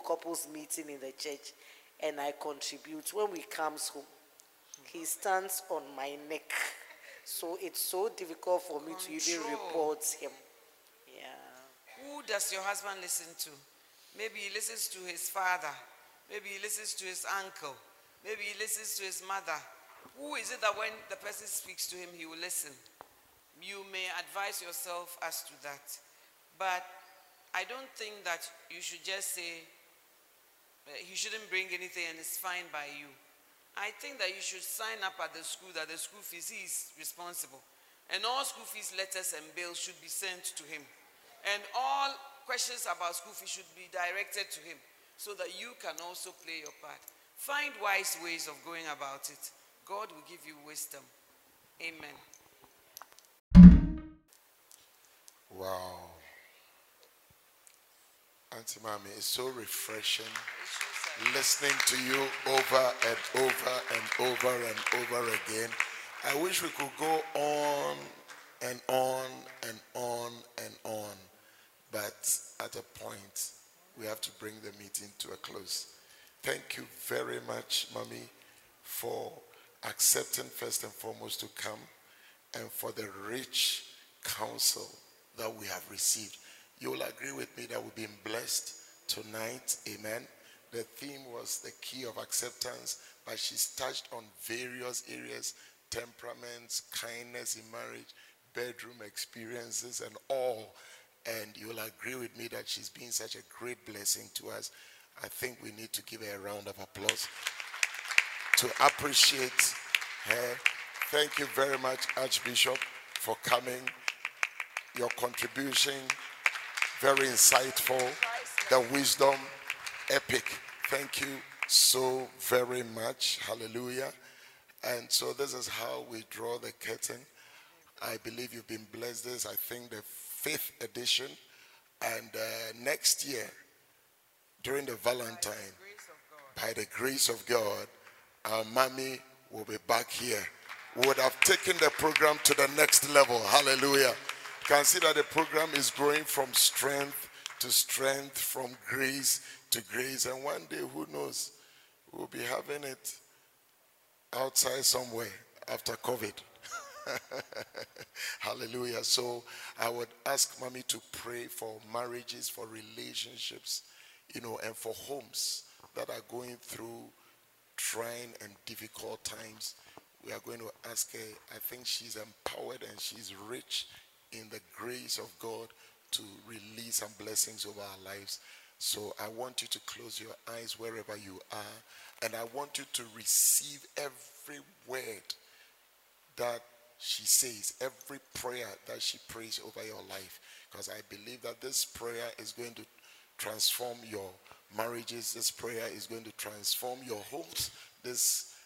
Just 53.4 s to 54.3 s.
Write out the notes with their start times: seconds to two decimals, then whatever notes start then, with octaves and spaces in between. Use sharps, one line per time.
53.55 F3
53.63 A#3
53.71 D#4